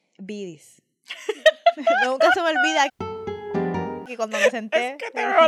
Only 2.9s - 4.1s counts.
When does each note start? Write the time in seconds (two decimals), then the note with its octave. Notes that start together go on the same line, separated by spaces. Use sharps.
3.00 A4
3.27 G#4
3.54 F3 G#3 B3 D4 G4
3.74 A#4